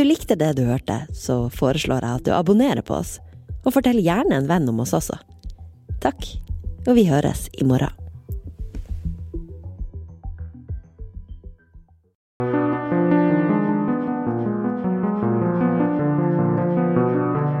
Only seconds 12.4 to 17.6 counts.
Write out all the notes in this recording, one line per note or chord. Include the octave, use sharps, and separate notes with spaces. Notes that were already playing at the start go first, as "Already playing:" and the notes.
Already playing: B2 B3
D4
D4
F3
D4
D#3
G#3
D4
B3
B3
A#2
G#3
B3
F#3
G#3
A#2
F3
B3
D4
D3
F3
A#2
F3
B3
B2
D4
D3